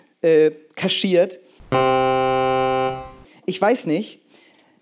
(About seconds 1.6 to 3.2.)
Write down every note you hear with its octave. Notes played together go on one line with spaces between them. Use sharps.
C3 C4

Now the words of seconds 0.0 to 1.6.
äh, kaschiert?